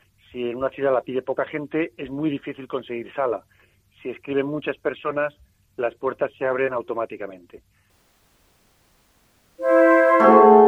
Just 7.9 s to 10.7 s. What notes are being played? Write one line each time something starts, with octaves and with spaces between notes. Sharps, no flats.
E4 C5
A3 F#4 G#4